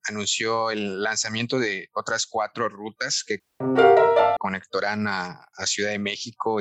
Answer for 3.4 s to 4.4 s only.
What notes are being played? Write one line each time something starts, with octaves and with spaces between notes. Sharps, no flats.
C3
F#4 G4 A#4 F5
A#4 E5 A#5
D5 E5 F5 A5